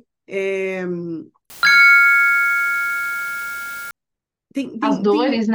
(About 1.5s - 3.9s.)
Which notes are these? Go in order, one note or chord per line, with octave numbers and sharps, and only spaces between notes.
F6 G#6 C#7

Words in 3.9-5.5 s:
tem, tem, as dores, tem...